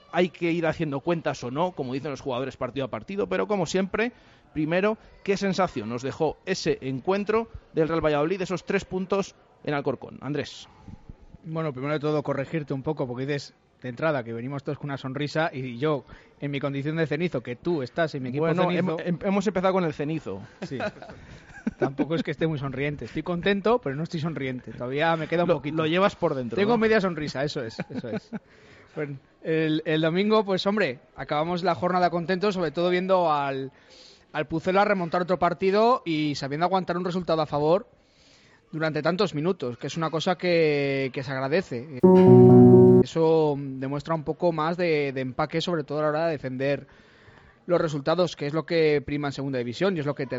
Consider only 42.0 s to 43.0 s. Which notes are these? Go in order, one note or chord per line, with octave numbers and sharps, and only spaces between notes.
F#3
B2
B2
F#3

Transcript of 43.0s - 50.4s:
Eso demuestra un poco más de, empaque, sobre todo a la hora de defender los resultados, que es lo que prima en segunda división y es lo que te